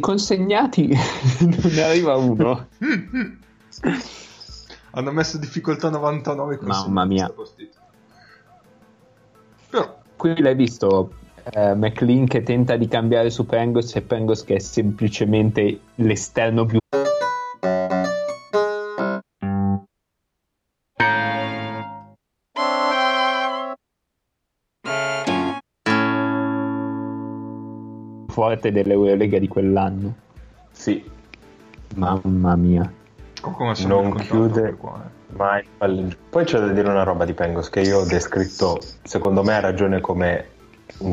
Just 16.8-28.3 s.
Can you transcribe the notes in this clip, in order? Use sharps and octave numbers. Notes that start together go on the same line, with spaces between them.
C#3
D5
B4
F#2
F#2
D5
C#6
G#3
C2
G2
G#1 A2 C#4 F5 A#5 G6 C#7
C4 D4 C#5 E5 C6
G5
C#3 A3 F6
F#2 A#2 D3 C#4 F4 G#5
A2 C#4